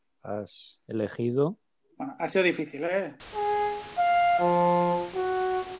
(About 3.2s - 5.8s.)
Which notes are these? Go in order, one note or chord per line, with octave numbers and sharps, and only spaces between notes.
G#4
F5
F3
F#4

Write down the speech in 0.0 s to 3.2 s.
has elegido. Bueno, ha sido difícil, ¿eh?